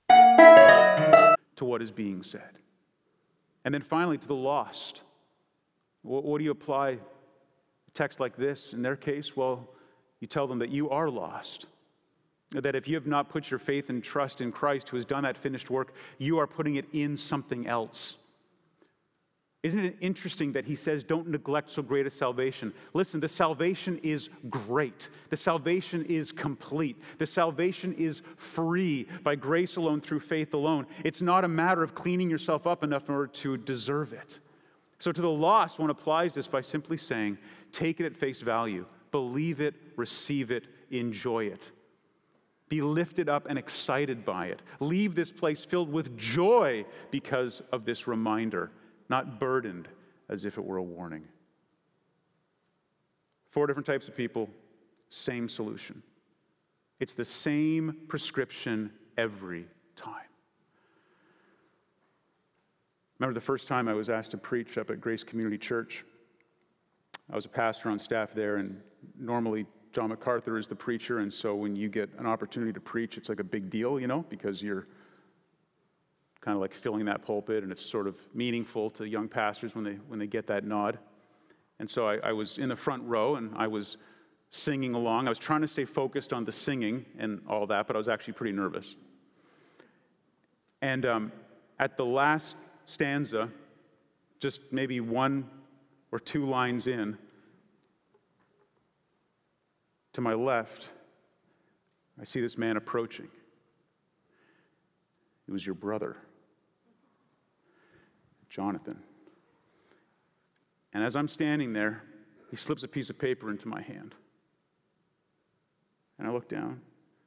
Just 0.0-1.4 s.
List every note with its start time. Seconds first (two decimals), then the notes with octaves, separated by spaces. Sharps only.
0.09 A#3 F#5
0.38 E4 E5
0.57 C#5
0.68 F#3 D#5
0.97 D#3
1.13 E5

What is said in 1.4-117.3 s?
to what is being said. And then finally, to the lost. What, what do you apply a text like this in their case? Well, you tell them that you are lost. That if you have not put your faith and trust in Christ who has done that finished work, you are putting it in something else. Isn't it interesting that he says, don't neglect so great a salvation? Listen, the salvation is great. The salvation is complete. The salvation is free by grace alone, through faith alone. It's not a matter of cleaning yourself up enough in order to deserve it. So, to the lost, one applies this by simply saying, take it at face value, believe it, receive it, enjoy it. Be lifted up and excited by it. Leave this place filled with joy because of this reminder not burdened as if it were a warning. Four different types of people, same solution. It's the same prescription every time. Remember the first time I was asked to preach up at Grace Community Church? I was a pastor on staff there, and normally John MacArthur is the preacher, and so when you get an opportunity to preach, it's like a big deal, you know, because you're kind of like filling that pulpit, and it's sort of meaningful to young pastors when they, when they get that nod. And so I, I was in the front row, and I was singing along. I was trying to stay focused on the singing and all that, but I was actually pretty nervous. And um, at the last stanza, just maybe one or two lines in, to my left, I see this man approaching. It was your brother, Jonathan. And as I'm standing there, he slips a piece of paper into my hand. And I look down,